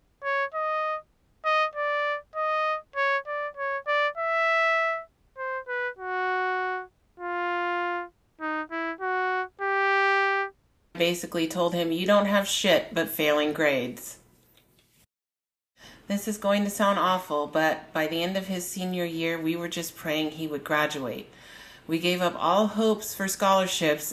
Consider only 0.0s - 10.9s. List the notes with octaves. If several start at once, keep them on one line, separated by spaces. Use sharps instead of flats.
C#5
D#5
D#5
D5
D#5
C#5
D5
C#5
D5
E5
C5
B4
F#4
F4
D#4
E4
F#4
G4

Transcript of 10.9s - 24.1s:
basically told him, You don't have shit but failing grades. This is going to sound awful, but by the end of his senior year, we were just praying he would graduate. We gave up all hopes for scholarships